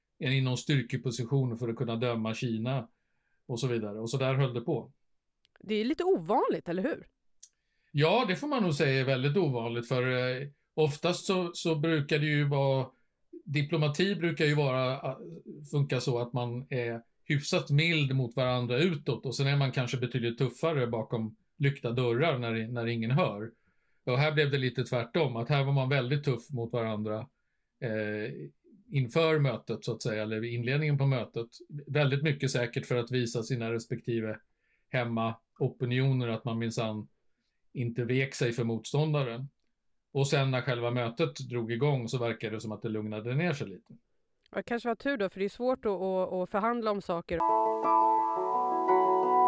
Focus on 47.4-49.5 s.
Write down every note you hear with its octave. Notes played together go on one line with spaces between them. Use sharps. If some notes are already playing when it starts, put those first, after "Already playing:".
Already playing: E4 A5 B5 D6
A3
A3
E4 A5 D6
A3
A3
F#3
B3
E4
F#3 F#5 B5
F#3
B3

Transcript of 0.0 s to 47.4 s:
i någon styrkeposition för att kunna döma Kina och så vidare. Och så där höll det på. Det är lite ovanligt, eller hur? Ja, det får man nog säga är väldigt ovanligt för eh, oftast så, så brukar det ju vara Diplomati brukar ju vara, eh, funka så att man är hyfsat mild mot varandra utåt och sen är man kanske betydligt tuffare bakom lyckta dörrar när, när ingen hör. Och här blev det lite tvärtom, att här var man väldigt tuff mot varandra eh, inför mötet så att säga, eller vid inledningen på mötet. Väldigt mycket säkert för att visa sina respektive hemmaopinioner att man minsann inte vek sig för motståndaren. Och sen när själva mötet drog igång så verkade det som att det lugnade ner sig lite. Det kanske var tur då, för det är svårt att, att, att, förhandla om saker